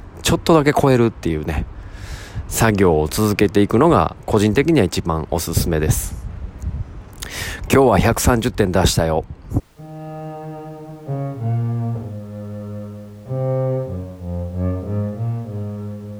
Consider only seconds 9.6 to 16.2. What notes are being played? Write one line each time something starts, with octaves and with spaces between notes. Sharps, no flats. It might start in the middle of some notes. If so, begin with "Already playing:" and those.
D#3
C#3
A#2
G#2
C3
F#2
F2
F#2
G#2
A#2
G#2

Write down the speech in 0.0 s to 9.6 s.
ちょっとだけ超えるっていうね、作業を続けていくのが個人的には一番おすすめです。今日は130点出したよ。